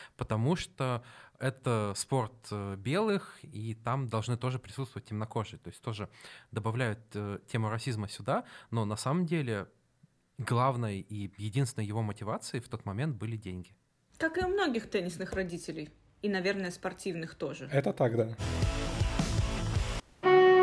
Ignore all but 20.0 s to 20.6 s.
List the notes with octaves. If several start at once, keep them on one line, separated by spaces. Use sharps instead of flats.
F#4